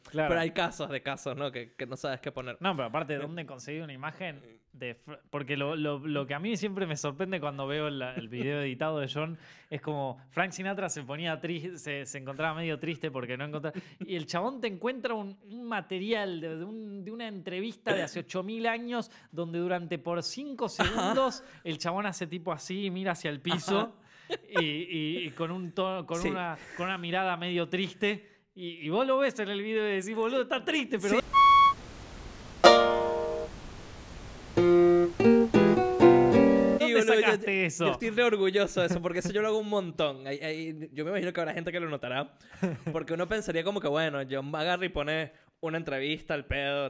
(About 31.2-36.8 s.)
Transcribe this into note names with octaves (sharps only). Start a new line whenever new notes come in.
C#6
G#3 A#3 F4 A#4 D5
F3 F4
A#3 G4
E3 G#3 F4 G4
F#4
C3 G3 B3 F4
G3 A#3 C#4 G4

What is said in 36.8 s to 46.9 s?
¿dónde boludo, yo- sacaste eso? Yo estoy re orgulloso de eso, porque eso yo lo hago un montón. Hay- hay- yo me imagino que habrá gente que lo notará. Porque uno pensaría como que, bueno, yo agarro y pone una entrevista al pedo.